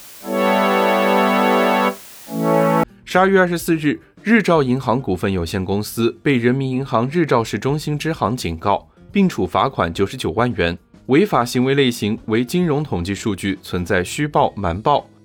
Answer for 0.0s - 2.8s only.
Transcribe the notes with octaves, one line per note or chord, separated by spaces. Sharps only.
G3 B3 E4 A4 C#5
E3 A3 C#4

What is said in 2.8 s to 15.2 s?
十二月二十四日，日照银行股份有限公司被人民银行日照市中心支行警告，并处罚款九十九万元。违法行为类型为金融统计数据存在虚报、瞒报，